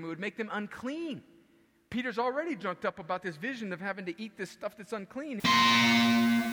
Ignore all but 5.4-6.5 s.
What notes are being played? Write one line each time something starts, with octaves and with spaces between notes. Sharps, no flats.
A#3 C6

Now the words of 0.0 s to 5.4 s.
It would make them unclean. Peter's already junked up about this vision of having to eat this stuff that's unclean.